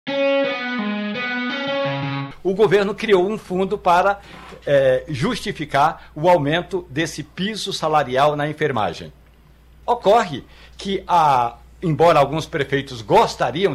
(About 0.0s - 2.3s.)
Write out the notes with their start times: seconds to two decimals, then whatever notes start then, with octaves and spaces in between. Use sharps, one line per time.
0.09 C#4
0.44 B3
0.79 G#3
1.15 B3
1.50 C#4
1.68 C#4
1.85 C#3
2.03 C#3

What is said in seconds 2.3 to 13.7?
o governo criou um fundo para é, justificar o aumento desse piso salarial na enfermagem. Ocorre que, a, embora alguns prefeitos gostariam